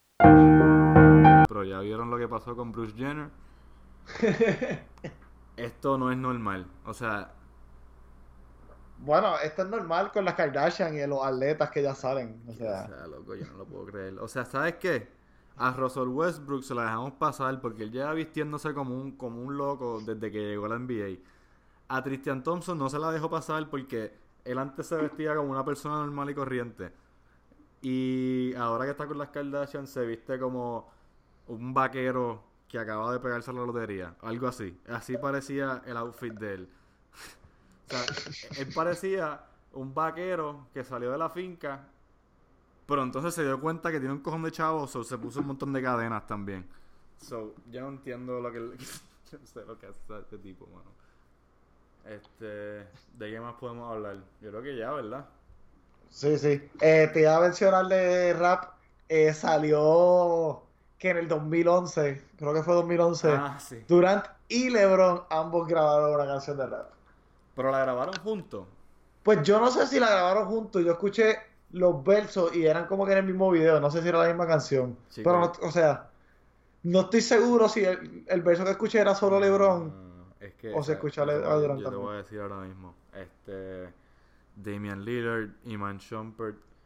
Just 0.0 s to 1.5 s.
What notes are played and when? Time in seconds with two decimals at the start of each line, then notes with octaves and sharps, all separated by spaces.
0.20 F5
0.24 D#2 G5
0.60 D#3
0.96 D#2
1.24 G5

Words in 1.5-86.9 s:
pero ya vieron lo que pasó con Bruce Jenner. Esto no es normal. O sea, Bueno, esto es normal con las Kardashian y los atletas que ya salen. O o sea, sea, loco, yo no lo puedo creer. O sea, ¿sabes qué? A Russell Westbrook se la dejamos pasar porque él lleva vistiéndose como un, como un loco desde que llegó a la NBA. A Tristan Thompson no se la dejó pasar porque él antes se vestía como una persona normal y corriente. Y ahora que está con las Kardashian se viste como un vaquero que acaba de pegarse a la lotería. Algo así. Así parecía el outfit de él. O sea, él parecía un vaquero que salió de la finca, pero entonces se dio cuenta que tiene un cojón de chavos, so se puso un montón de cadenas también. So, ya no entiendo lo que... yo no sé lo que hace este tipo, mano. Este... ¿De qué más podemos hablar? Yo creo que ya, ¿verdad? sí, sí. Eh, te iba a mencionar de rap. eh, salió que en el 2011, creo que fue 2011, Ah, sí. Durant y LeBron ambos grabaron una canción de rap. Pero la grabaron juntos. Pues yo no sé si la grabaron juntos, yo escuché los versos y eran como que en el mismo video, no sé si era la misma canción. Sí, Pero, claro. no- o sea, no estoy seguro si el, el verso que escuché era solo LeBron. Es que, O se escucha yo Durant Yo te voy a decir ahora mismo. Este. Damian Lillard, Iman Shumpert.